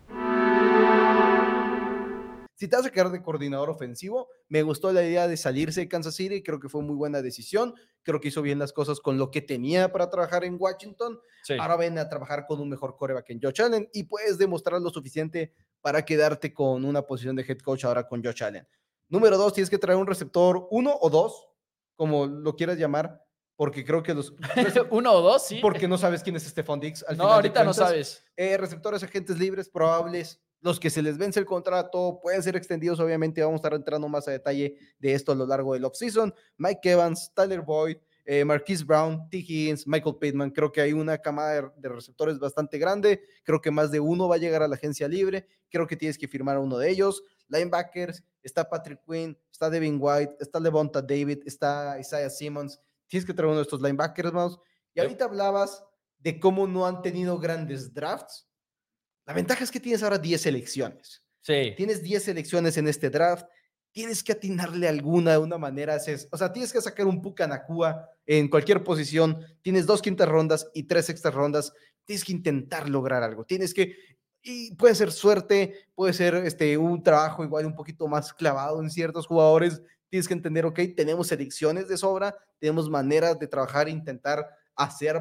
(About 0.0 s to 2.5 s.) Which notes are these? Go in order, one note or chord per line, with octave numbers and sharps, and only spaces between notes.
G#3 A3 B3 F#4 G4 A4